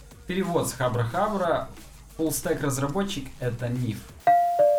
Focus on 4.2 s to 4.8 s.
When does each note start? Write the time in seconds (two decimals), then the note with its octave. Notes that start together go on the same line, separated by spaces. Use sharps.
4.27 F5
4.59 D5